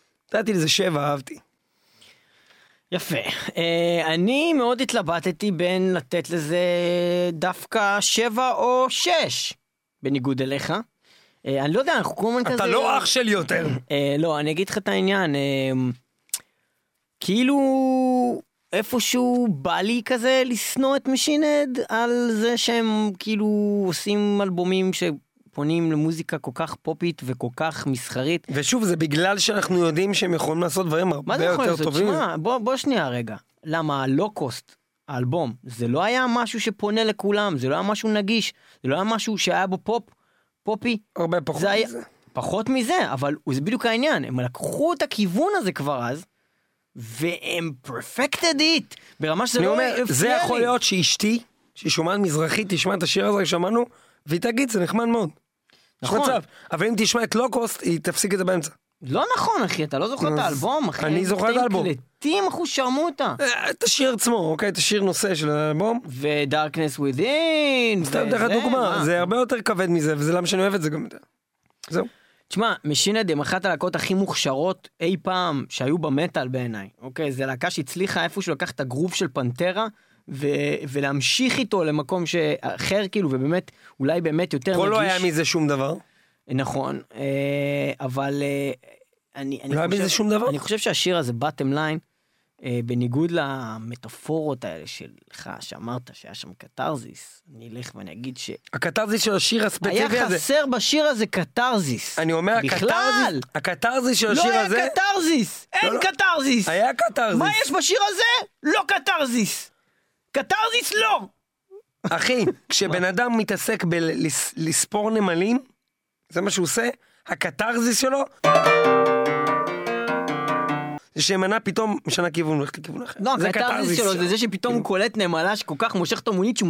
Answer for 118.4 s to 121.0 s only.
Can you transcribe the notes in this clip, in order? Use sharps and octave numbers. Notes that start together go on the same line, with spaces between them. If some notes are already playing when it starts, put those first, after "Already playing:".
E2 D5
E5
E2 A#4 D5
C3
C3
D3
F2
F3
A#3
F2
D3
F2
D3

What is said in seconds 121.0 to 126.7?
זה שמנה פתאום משנה כיוון, הולכת לכיוון אחר. לא, הקתרזיס שלו זה זה שפתאום הוא קולט נמלה שכל כך מושך את המונית שהוא